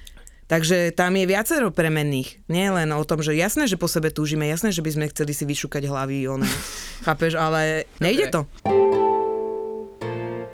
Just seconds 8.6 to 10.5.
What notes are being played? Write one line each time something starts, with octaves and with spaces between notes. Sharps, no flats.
A3 C4 G4 G5
A3 E4
A#2 F3 A3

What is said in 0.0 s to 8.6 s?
Takže tam je viacero premenných. Nie len o tom, že jasné, že po sebe túžime, jasné, že by sme chceli si vyšúkať hlavy, one. Chápeš, ale nejde to.